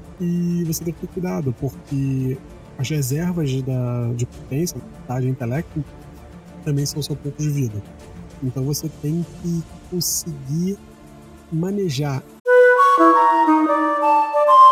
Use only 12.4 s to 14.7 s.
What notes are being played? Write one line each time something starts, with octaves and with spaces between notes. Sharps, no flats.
B4
C#6
E4
A#5
D#4
D5
A5
D5
C6